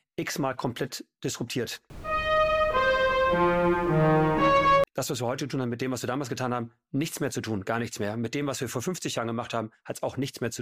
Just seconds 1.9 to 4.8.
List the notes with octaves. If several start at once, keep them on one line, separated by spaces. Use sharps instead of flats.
D#5
C5
F3
D#3
C#5